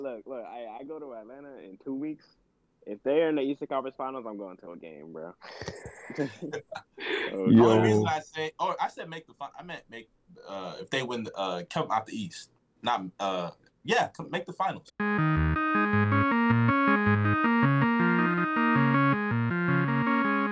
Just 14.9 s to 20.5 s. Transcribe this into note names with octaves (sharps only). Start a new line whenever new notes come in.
G#3
D#3
D#2
D#4
G#3
G#2
C#4
A#3
A#2
C#4
G#3
G#2
D#4
A#3
C#3
A#3
F3
D#4
D#4
A#3
C#3
C#4
G#3
A#2
F3
C#3
A#3
C#4
G#3